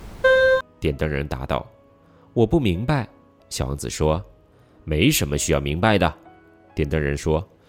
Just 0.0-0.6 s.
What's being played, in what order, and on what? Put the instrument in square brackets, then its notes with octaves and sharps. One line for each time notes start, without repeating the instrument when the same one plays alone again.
[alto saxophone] C5